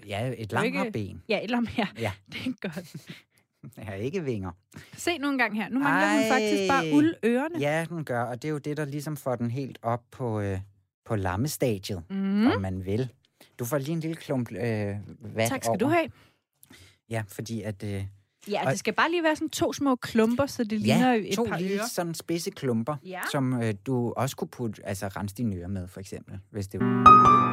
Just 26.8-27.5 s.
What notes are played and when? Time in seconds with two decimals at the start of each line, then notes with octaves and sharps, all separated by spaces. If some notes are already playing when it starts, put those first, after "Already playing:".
Already playing: B2 G3 B3
27.06 D#6
27.25 D6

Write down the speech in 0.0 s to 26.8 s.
Ja, et lam ikke- ben. Ja, et lam her. Ja. Det er godt. Jeg har ikke vinger. Se nu en gang her. Nu mangler hun Ej. faktisk bare uldørerne. Ja, den gør, og det er jo det, der ligesom får den helt op på, øh, på lammestadiet, Mm. mm. om man vil. Du får lige en lille klump øh, vand Tak skal over. du have. Ja, fordi at... Øh, Ja, Og- det skal bare lige være sådan to små klumper, så det ligner ja, et to par lille ører. sådan spidse klumper, Ja. som øh, du også kunne putte, altså rense dine ører med, for eksempel, hvis det